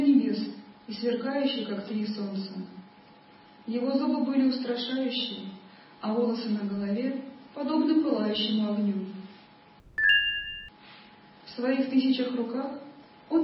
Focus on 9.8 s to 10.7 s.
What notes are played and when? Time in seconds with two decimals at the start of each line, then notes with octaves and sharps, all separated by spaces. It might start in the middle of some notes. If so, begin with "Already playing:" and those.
9.98 A6
10.04 G#6
10.09 F7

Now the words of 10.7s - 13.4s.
В своих тысячах руках он